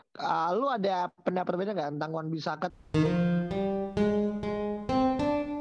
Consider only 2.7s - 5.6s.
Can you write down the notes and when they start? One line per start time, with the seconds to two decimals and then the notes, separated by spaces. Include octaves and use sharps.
2.94 D#3
3.05 F3
3.51 G3
3.97 G#3
4.43 G#3
4.89 C4
5.19 D4